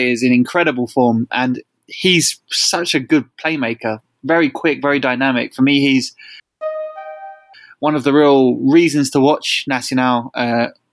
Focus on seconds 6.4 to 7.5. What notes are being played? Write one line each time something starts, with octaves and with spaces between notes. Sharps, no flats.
D#5
G5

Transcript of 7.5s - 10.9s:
one of the real reasons to watch Nacional. Uh,